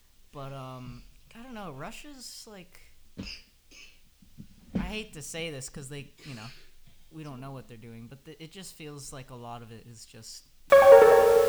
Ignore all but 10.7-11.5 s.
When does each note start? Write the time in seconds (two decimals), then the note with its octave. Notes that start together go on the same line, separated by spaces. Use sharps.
10.72 C#5
10.82 G5
10.92 A#4
11.02 A4
11.12 C#5